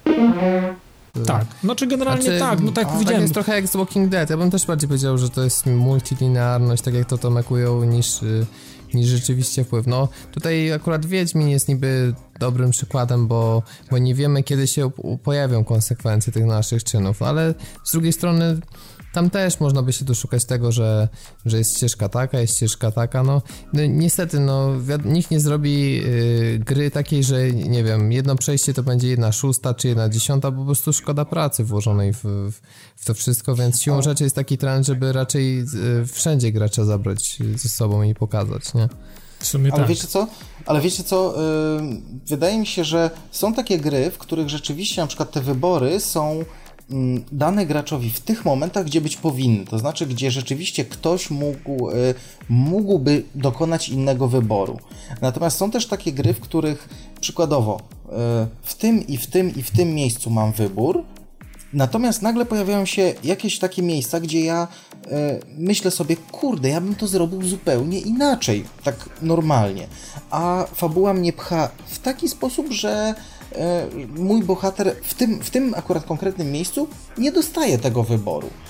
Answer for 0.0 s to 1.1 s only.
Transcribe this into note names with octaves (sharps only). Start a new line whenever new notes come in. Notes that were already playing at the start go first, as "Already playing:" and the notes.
D#4
A#3
F3
F#3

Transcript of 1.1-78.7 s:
y, Tak, znaczy generalnie Znaczy, tak, no tak Tak powiedziałem, jest trochę jak z Walking Dead. Ja bym też bardziej powiedział, że to jest multilinearność, tak jak to Tomek ujął, niż, y, niż rzeczywiście wpływ. No tutaj akurat Wiedźmin jest niby dobrym przykładem, bo, bo nie wiemy, kiedy się pojawią konsekwencje tych naszych czynów, ale z drugiej strony tam też można by się doszukać tego, że, że jest ścieżka taka, jest ścieżka taka, no, no niestety, no nikt nie zrobi y, gry takiej, że nie wiem, jedno przejście to będzie jedna szósta czy jedna dziesiąta, bo po prostu szkoda pracy włożonej w, w, w to wszystko, więc siłą rzeczy jest taki trend, żeby raczej y, wszędzie gracza zabrać ze sobą i pokazać, nie? w sumie Ale tak. wiecie co? Ale wiecie co? Wydaje mi się, że są takie gry, w których rzeczywiście na przykład te wybory są dane graczowi w tych momentach, gdzie być powinny. To znaczy, gdzie rzeczywiście ktoś mógł, y, mógłby dokonać innego wyboru. Natomiast są też takie gry, w których przykładowo y, w tym i w tym i w tym miejscu mam wybór, Natomiast nagle pojawiają się jakieś takie miejsca, gdzie ja e, myślę sobie, kurde, ja bym to zrobił zupełnie inaczej, tak normalnie. A fabuła mnie pcha w taki sposób, że mój bohater w tym, w tym akurat konkretnym miejscu nie dostaje tego wyboru.